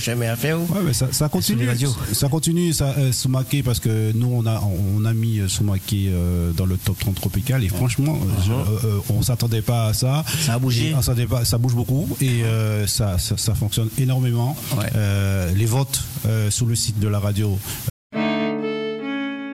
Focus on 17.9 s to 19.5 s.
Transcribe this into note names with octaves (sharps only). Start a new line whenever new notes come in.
D3 A3 D#4
A4
C#4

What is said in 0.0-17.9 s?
chemin à faire. Ouais, mais ça, continue. Ça continue, ça, euh, Soumake, parce que nous, on a, on a mis euh, Soumake euh, dans le top 30 tropical et franchement, je- euh, euh, on s'attendait pas à ça. Ça a bougé. On s'attendait pas, ça bouge beaucoup et euh, ça, ça, fonctionne énormément. Ouais. Les votes sur le site de la radio